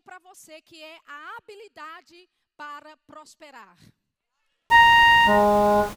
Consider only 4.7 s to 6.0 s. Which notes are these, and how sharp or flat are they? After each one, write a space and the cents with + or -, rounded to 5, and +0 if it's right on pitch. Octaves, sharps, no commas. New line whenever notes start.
A#5 +0
G#3 -5